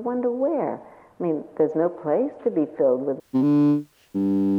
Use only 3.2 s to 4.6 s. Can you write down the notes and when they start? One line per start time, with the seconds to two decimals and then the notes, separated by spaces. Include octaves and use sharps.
3.34 C3
3.42 D3
4.15 G2